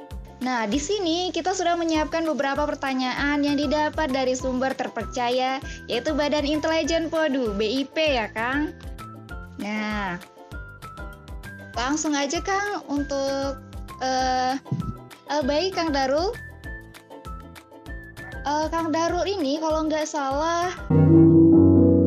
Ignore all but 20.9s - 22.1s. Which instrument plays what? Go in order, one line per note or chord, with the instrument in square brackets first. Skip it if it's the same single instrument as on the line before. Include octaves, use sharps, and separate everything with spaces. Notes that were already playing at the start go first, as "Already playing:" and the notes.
Already playing: [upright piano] F#2 B3 [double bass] D#3
[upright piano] E3
E3
F#2
B3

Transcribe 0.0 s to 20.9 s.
Nah, di sini kita sudah menyiapkan beberapa pertanyaan yang didapat dari sumber terpercaya, yaitu Badan Intelijen Podu (BIP) ya, Kang. Nah, langsung aja Kang untuk uh, uh, baik Kang Darul. Uh, Kang Darul ini kalau nggak salah